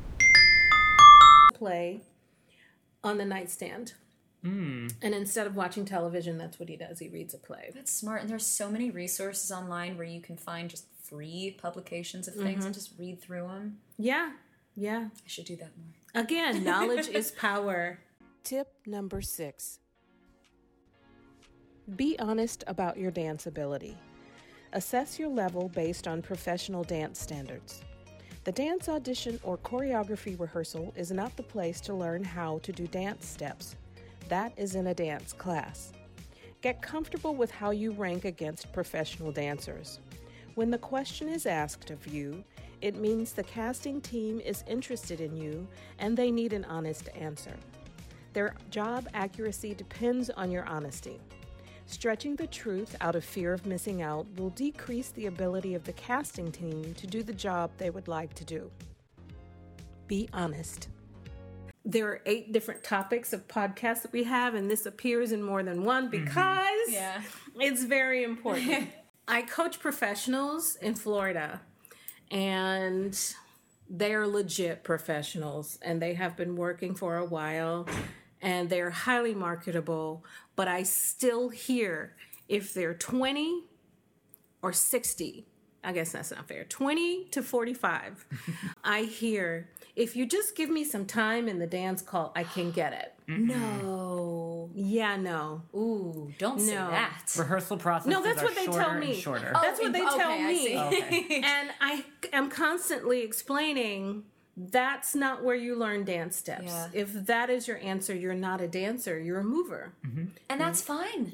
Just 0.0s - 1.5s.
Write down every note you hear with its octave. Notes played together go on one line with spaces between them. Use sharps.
C7
A6
D#6
D6
E6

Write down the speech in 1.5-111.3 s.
play on the nightstand. Mm. And instead of watching television, that's what he does. He reads a play. That's smart. And there's so many resources online where you can find just free publications of things mm-hmm. and just read through them. Yeah, yeah. I should do that more. Again, knowledge is power. Tip number six Be honest about your dance ability. Assess your level based on professional dance standards. The dance audition or choreography rehearsal is not the place to learn how to do dance steps. That is in a dance class. Get comfortable with how you rank against professional dancers. When the question is asked of you, it means the casting team is interested in you and they need an honest answer. Their job accuracy depends on your honesty. Stretching the truth out of fear of missing out will decrease the ability of the casting team to do the job they would like to do. Be honest. There are eight different topics of podcasts that we have, and this appears in more than one because mm-hmm. yeah. it's very important. I coach professionals in Florida, and they're legit professionals, and they have been working for a while and they're highly marketable, but I still hear if they're 20 or 60, I guess that's not fair, 20 to 45, I hear if you just give me some time in the dance call, I can get it. No. Yeah, no. Ooh, don't no. say that. Rehearsal process. No, that's what they tell me. Shorter. Oh, that's what oh, they okay, tell me. Oh, okay. and I am constantly explaining that's not where you learn dance steps. Yeah. If that is your answer, you're not a dancer, you're a mover. Mm-hmm. And that's fine.